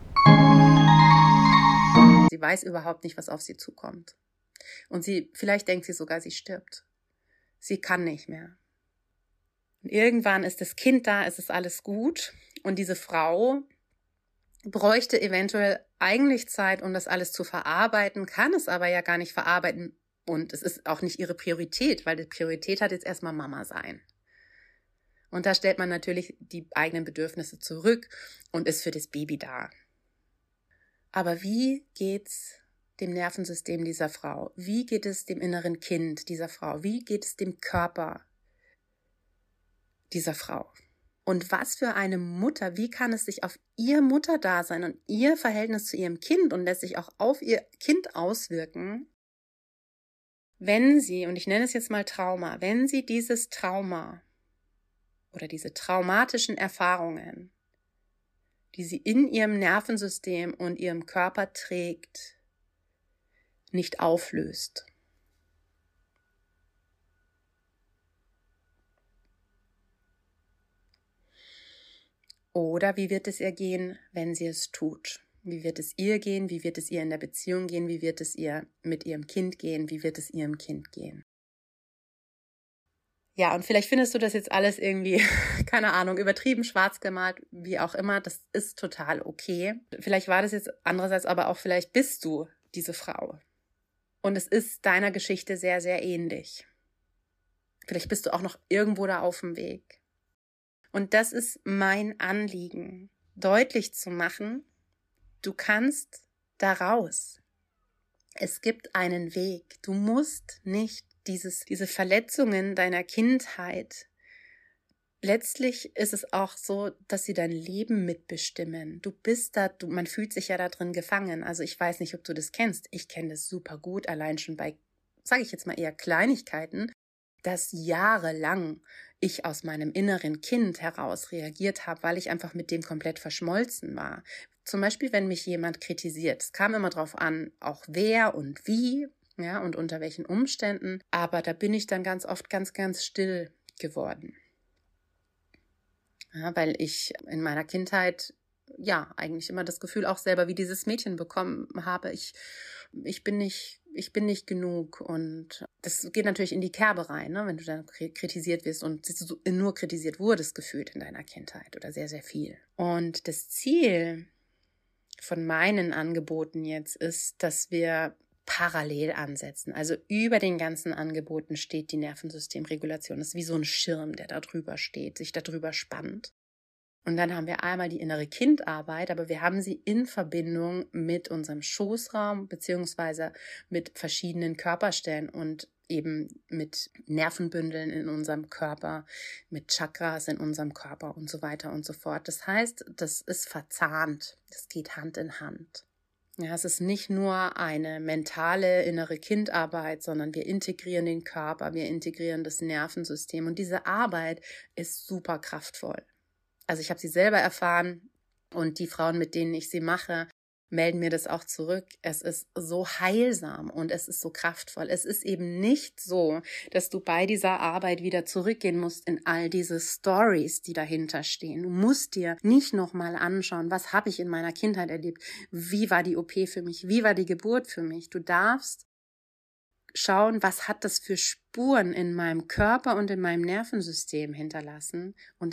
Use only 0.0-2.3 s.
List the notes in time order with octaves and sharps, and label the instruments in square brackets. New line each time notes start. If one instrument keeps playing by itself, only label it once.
[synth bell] C#6
D#3 G#3 C#4 G#5 C6
G#5
A#5
C6
A#5 C#6
C6
A#5 C#6
F3 A#3 D#4 A#5 C#6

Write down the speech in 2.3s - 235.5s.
Sie weiß überhaupt nicht, was auf sie zukommt. Und sie, vielleicht denkt sie sogar, sie stirbt. Sie kann nicht mehr. Und irgendwann ist das Kind da, es ist alles gut. Und diese Frau bräuchte eventuell eigentlich Zeit, um das alles zu verarbeiten, kann es aber ja gar nicht verarbeiten, und es ist auch nicht ihre Priorität, weil die Priorität hat jetzt erstmal Mama sein. Und da stellt man natürlich die eigenen Bedürfnisse zurück und ist für das Baby da. Aber wie geht's dem Nervensystem dieser Frau? Wie geht es dem inneren Kind dieser Frau? Wie geht es dem Körper dieser Frau? Und was für eine Mutter, wie kann es sich auf ihr Mutterdasein und ihr Verhältnis zu ihrem Kind und lässt sich auch auf ihr Kind auswirken, wenn Sie, und ich nenne es jetzt mal Trauma, wenn Sie dieses Trauma oder diese traumatischen Erfahrungen, die sie in ihrem Nervensystem und ihrem Körper trägt, nicht auflöst. Oder wie wird es ihr gehen, wenn sie es tut? Wie wird es ihr gehen? Wie wird es ihr in der Beziehung gehen? Wie wird es ihr mit ihrem Kind gehen? Wie wird es ihrem Kind gehen? Ja, und vielleicht findest du das jetzt alles irgendwie, keine Ahnung, übertrieben schwarz gemalt, wie auch immer. Das ist total okay. Vielleicht war das jetzt andererseits aber auch, vielleicht bist du diese Frau. Und es ist deiner Geschichte sehr, sehr ähnlich. Vielleicht bist du auch noch irgendwo da auf dem Weg. Und das ist mein Anliegen, deutlich zu machen, du kannst da raus. Es gibt einen Weg. Du musst nicht dieses, diese Verletzungen deiner Kindheit. Letztlich ist es auch so, dass sie dein Leben mitbestimmen. Du bist da, du, man fühlt sich ja da drin gefangen. Also ich weiß nicht, ob du das kennst. Ich kenne das super gut, allein schon bei, sage ich jetzt mal eher Kleinigkeiten, dass jahrelang ich aus meinem inneren Kind heraus reagiert habe, weil ich einfach mit dem komplett verschmolzen war. Zum Beispiel, wenn mich jemand kritisiert. Es kam immer darauf an, auch wer und wie ja, und unter welchen Umständen. Aber da bin ich dann ganz oft ganz, ganz still geworden. Ja, weil ich in meiner Kindheit ja eigentlich immer das Gefühl auch selber wie dieses Mädchen bekommen habe. Ich, ich bin nicht, ich bin nicht genug und das geht natürlich in die Kerbe rein, ne, wenn du dann kritisiert wirst und nur kritisiert wurdest gefühlt in deiner Kindheit oder sehr, sehr viel. Und das Ziel von meinen Angeboten jetzt ist, dass wir parallel ansetzen. Also über den ganzen Angeboten steht die Nervensystemregulation. Das ist wie so ein Schirm, der da drüber steht, sich da drüber spannt. Und dann haben wir einmal die innere Kindarbeit, aber wir haben sie in Verbindung mit unserem Schoßraum beziehungsweise mit verschiedenen Körperstellen und eben mit Nervenbündeln in unserem Körper, mit Chakras in unserem Körper und so weiter und so fort. Das heißt, das ist verzahnt. Das geht Hand in Hand. Ja, es ist nicht nur eine mentale innere Kindarbeit, sondern wir integrieren den Körper, wir integrieren das Nervensystem und diese Arbeit ist super kraftvoll. Also ich habe sie selber erfahren und die Frauen, mit denen ich sie mache, melden mir das auch zurück. Es ist so heilsam und es ist so kraftvoll. Es ist eben nicht so, dass du bei dieser Arbeit wieder zurückgehen musst in all diese Stories, die dahinter stehen. Du musst dir nicht nochmal anschauen, was habe ich in meiner Kindheit erlebt? Wie war die OP für mich? Wie war die Geburt für mich? Du darfst schauen, was hat das für Spuren in meinem Körper und in meinem Nervensystem hinterlassen und